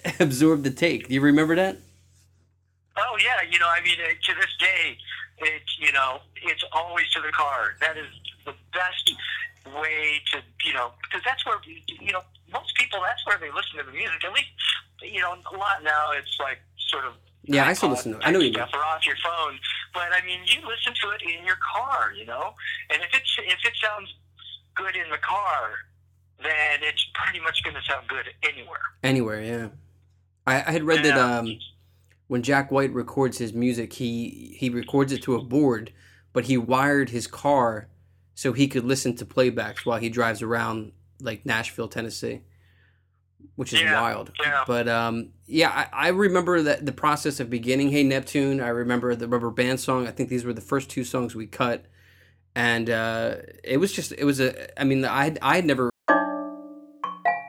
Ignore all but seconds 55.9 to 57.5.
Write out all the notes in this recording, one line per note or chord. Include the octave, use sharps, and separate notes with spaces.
D4 D#4 C#5 D5 E5 D6
C#6
F5 G#5